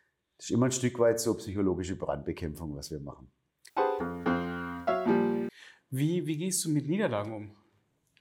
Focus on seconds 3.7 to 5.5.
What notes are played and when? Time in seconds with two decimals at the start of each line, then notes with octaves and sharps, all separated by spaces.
3.77 G4 G#4 B4 C5 F#5 A5
4.00 F2
4.26 F2 C4
4.87 F#3 C#5 E5 F5
5.06 A#2 F3 G3